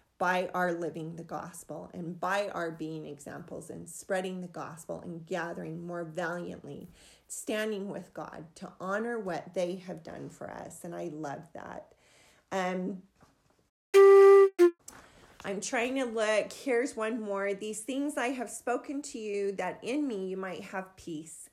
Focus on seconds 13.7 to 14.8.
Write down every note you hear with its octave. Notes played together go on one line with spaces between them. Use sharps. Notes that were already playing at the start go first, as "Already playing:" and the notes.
G4
F4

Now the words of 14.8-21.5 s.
I'm trying to look. Here's one more. These things I have spoken to you, that in me you might have peace.